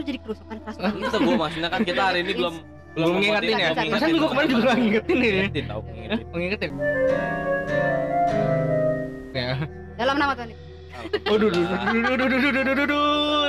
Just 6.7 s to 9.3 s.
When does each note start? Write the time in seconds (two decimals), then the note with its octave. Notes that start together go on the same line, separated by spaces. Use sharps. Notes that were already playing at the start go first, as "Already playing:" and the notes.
Already playing: F#2 C#3 F#3
6.79 D5
6.93 C5
7.08 E3 G3 A#3 D4 F#4 C#5
7.67 D3 F3 A#3 C#4 F4 D5
7.87 E5
8.07 F5
8.27 C3 D#3 G#3 B3 D4 E5
8.46 E5
8.67 D#5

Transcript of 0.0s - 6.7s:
jadi kerusakan kelas Itu gue maksudnya kan kita hari ini belum belum ngingetin ya. Masa gue kemarin juga ngingetin ini. Ngingetin